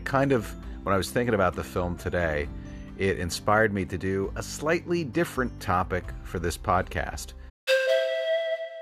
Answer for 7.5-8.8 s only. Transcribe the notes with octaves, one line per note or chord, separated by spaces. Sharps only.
C5
E5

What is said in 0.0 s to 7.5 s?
kind of, when I was thinking about the film today, it inspired me to do a slightly different topic for this podcast.